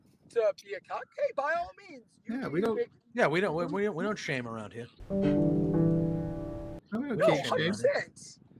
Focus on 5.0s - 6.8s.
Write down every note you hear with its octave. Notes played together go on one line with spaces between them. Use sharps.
G3
D3
E3
G3
G3
E3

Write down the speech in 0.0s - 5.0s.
to be a cock, hey, by all means. Yeah, we don't- thing. Yeah, we don't we, we don't we don't shame around here.